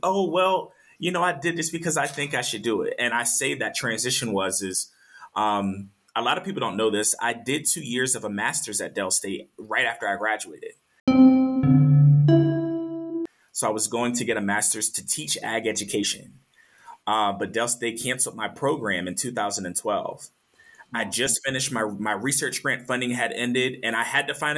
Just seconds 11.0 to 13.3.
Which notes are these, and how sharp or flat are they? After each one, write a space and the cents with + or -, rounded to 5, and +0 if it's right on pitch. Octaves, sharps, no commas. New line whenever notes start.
C4 -5
D3 -20
E4 +0